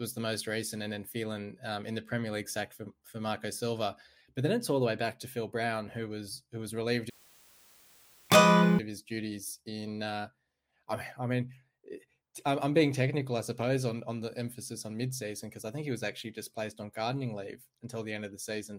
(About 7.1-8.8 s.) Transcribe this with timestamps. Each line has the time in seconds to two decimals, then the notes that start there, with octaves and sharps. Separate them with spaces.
8.32 F3 G#3 B4 D#5 D6